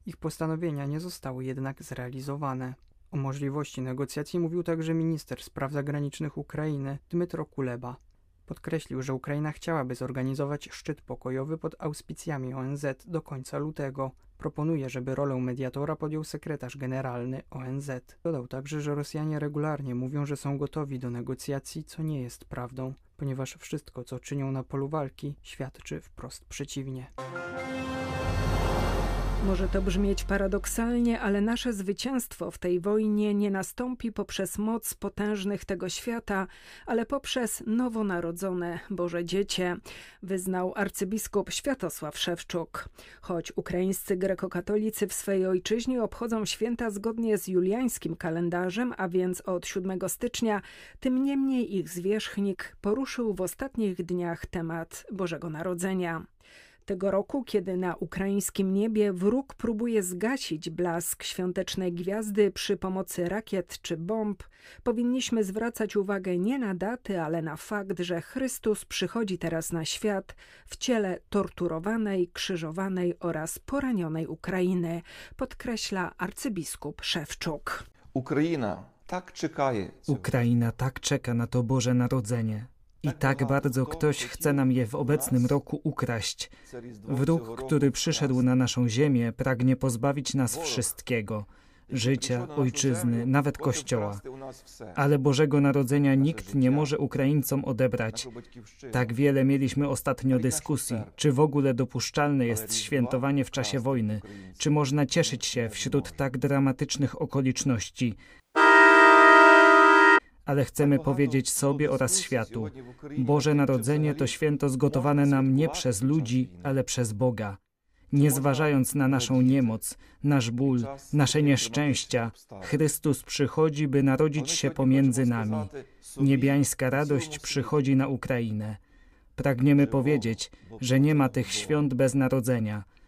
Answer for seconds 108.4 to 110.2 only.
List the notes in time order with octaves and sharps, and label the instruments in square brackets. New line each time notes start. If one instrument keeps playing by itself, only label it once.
[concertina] D#4 E4 G4 A#4 D#5 E5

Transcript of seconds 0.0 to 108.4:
Ich postanowienia nie zostały jednak zrealizowane. O możliwości negocjacji mówił także minister spraw zagranicznych Ukrainy Dmytro Kuleba. Podkreślił, że Ukraina chciałaby zorganizować szczyt pokojowy pod auspicjami ONZ do końca lutego. Proponuje, żeby rolę mediatora podjął sekretarz generalny ONZ. Dodał także, że Rosjanie regularnie mówią, że są gotowi do negocjacji, co nie jest prawdą, ponieważ wszystko, co czynią na polu walki, świadczy wprost przeciwnie. Może to brzmieć paradoksalnie, ale nasze zwycięstwo w tej wojnie nie nastąpi poprzez moc potężnych tego świata, ale poprzez nowonarodzone Boże Dziecię, wyznał arcybiskup Światosław Szewczuk. Choć ukraińscy grekokatolicy w swej ojczyźnie obchodzą święta zgodnie z juliańskim kalendarzem, a więc od 7 stycznia, tym niemniej ich zwierzchnik poruszył w ostatnich dniach temat Bożego Narodzenia. Tego roku, kiedy na ukraińskim niebie wróg próbuje zgasić blask świątecznej gwiazdy przy pomocy rakiet czy bomb, powinniśmy zwracać uwagę nie na daty, ale na fakt, że Chrystus przychodzi teraz na świat w ciele torturowanej, krzyżowanej oraz poranionej Ukrainy, podkreśla arcybiskup Szewczuk. Ukraina tak czeka. Ukraina tak czeka na to Boże Narodzenie. I tak bardzo ktoś chce nam je w obecnym roku ukraść. Wróg, który przyszedł na naszą ziemię, pragnie pozbawić nas wszystkiego. Życia, ojczyzny, nawet kościoła. Ale Bożego Narodzenia nikt nie może Ukraińcom odebrać. Tak wiele mieliśmy ostatnio dyskusji, czy w ogóle dopuszczalne jest świętowanie w czasie wojny, czy można cieszyć się wśród tak dramatycznych okoliczności